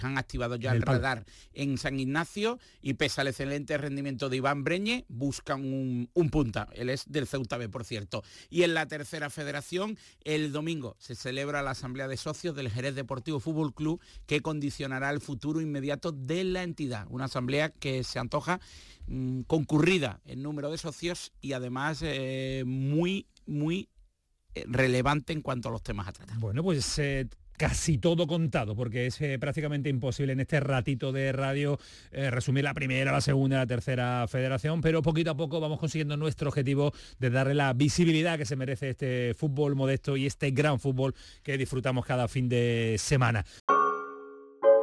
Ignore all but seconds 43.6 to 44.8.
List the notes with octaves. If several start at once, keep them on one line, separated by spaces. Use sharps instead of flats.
C#4 G#4 B4 C#6
D4 F#4 A4 C#5